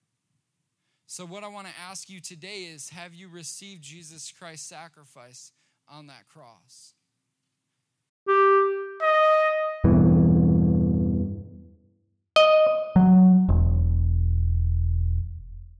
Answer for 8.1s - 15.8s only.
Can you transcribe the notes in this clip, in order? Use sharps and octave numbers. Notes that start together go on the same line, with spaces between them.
G4
D#5
E2 G2 B2 E3
D#5
F#3
E1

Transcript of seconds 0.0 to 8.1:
So, what I want to ask you today is have you received Jesus Christ's sacrifice on that cross?